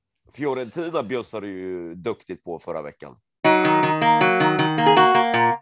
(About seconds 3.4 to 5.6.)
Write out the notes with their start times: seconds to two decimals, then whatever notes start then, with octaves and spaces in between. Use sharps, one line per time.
3.44 F#3 D#4
3.65 D#3
3.83 D#3
4.02 A#3
4.21 F#3
4.40 D#3
4.59 D#3
4.78 A#3
4.86 G#4
4.96 A#3 F#4
5.15 A#3
5.34 A#2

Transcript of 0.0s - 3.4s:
Fiorentina bjössade ju duktigt på förra veckan.